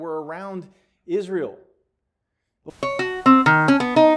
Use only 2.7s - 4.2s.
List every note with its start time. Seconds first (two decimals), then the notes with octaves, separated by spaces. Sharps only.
2.83 C#5
2.99 F#4
3.26 C4
3.46 D#3
3.68 C#4
3.80 B3
3.96 D#4